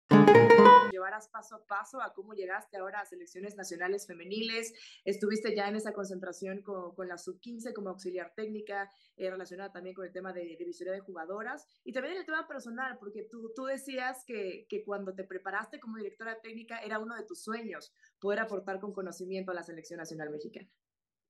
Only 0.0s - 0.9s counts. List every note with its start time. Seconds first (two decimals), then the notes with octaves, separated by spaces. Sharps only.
0.11 D3 G#3
0.27 G#4
0.34 A#2 A#4
0.50 A#4
0.58 G#3
0.65 B4